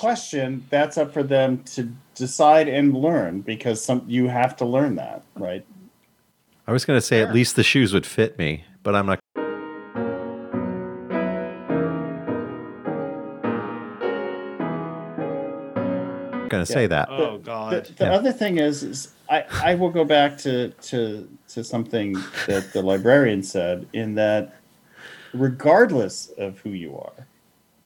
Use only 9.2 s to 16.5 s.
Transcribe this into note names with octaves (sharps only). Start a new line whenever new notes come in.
G#3 D#4 A#4
A#2 A#3 C#4 F#4
B2 F#3 B3
F#3 B3 E4 B4
C#3 E3 A#3 D#4 A#4
B2 G#3 D#4 A#4
D#3 A#3 C#4 G#4
A#2 G#3 D#4 A#4
G#3 C#4 F#4 A#4
E3 G#3 B3 D#4 G#4
D#3 A#3 C#4 G#4
B2 F#3 C#4
B3